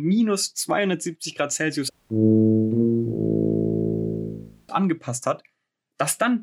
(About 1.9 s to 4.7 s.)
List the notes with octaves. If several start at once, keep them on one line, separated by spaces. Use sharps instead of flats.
A2
A#2
A1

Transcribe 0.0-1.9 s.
minus 270 Grad Celsius